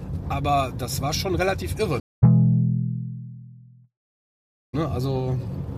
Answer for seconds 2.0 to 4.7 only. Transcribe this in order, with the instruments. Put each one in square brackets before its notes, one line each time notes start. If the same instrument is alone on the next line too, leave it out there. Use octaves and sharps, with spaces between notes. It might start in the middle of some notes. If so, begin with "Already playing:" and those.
[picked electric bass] B2 E3 G#3